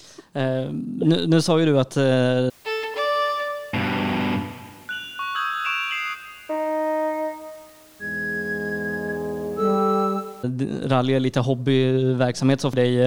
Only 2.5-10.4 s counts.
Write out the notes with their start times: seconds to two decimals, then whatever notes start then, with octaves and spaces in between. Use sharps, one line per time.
2.65 A4
2.95 D5
3.74 G2 B2
4.89 F#6 F7 F#7
5.19 C#6
5.35 D#6 E6 G6 G#6 F#7
5.65 C#6 D7 E7 F7
5.91 C7 E7 F#7
6.49 D#4
8.01 E2 G#2 G#3 G#6
9.57 G3 A4 E6